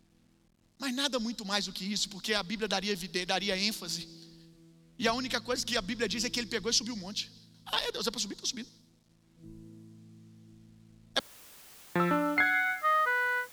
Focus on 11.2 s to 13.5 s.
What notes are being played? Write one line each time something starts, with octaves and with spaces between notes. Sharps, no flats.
F3 E6
D4
F#5 G#6 C7
D#5
B4